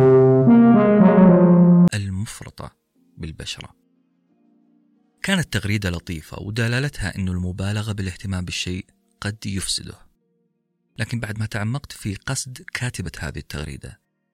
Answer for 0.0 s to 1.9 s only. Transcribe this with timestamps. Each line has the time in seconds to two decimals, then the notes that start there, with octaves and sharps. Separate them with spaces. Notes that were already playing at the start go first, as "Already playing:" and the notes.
Already playing: C3
0.47 A#3
0.74 G#3
1.00 F#3
1.08 G#3
1.17 F#3
1.27 F3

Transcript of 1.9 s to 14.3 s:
المفرطة بالبشرة. كانت تغريدة لطيفة ودلالتها أن المبالغة بالاهتمام بالشيء قد يفسده. لكن بعد ما تعمقت في قصد كاتبة هذه التغريدة